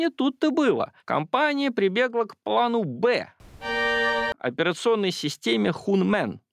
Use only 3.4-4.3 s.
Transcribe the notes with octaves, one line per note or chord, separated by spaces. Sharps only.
A#3 D5 G5 A#5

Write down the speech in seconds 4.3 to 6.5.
операционной системе Hunman,